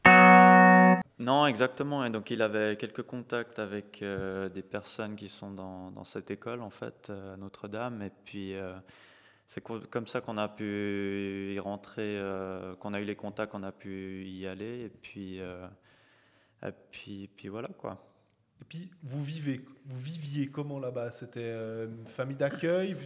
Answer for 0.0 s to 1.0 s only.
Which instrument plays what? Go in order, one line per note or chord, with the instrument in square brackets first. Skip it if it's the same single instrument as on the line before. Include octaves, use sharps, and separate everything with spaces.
[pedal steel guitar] F#3 B3 F#4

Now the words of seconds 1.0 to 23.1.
Non, exactement. Et donc, il avait quelques contacts avec euh, des personnes qui sont dans, dans cette école, en fait, euh, à Notre-Dame. Et puis, c'est co- comme ça qu'on a pu y rentrer, qu'on a eu les contacts, qu'on a pu y aller. Et puis, et puis, puis voilà, quoi. Et puis, vous viviez comment là-bas? C'était euh, une famille d'accueil?